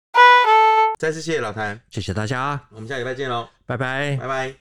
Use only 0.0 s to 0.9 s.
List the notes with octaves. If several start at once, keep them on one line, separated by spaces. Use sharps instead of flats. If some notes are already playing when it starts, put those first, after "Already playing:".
B4
A4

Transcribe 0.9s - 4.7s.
再次谢谢老谭，谢谢大家，我们下礼拜见喽，拜拜，拜拜。